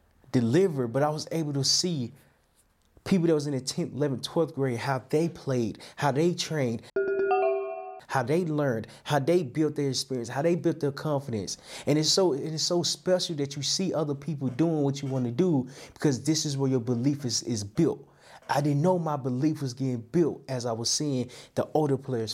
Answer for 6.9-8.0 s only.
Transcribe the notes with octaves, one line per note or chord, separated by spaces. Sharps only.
G4
G4
G4
F#5
E5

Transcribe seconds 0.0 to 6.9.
deliver, but I was able to see people that was in the 10th, 11th, 12th grade, how they played, how they trained,